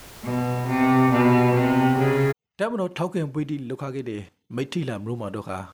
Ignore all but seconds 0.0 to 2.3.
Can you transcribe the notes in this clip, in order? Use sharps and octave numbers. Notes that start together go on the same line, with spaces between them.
B2
C3
B2
C3
C#3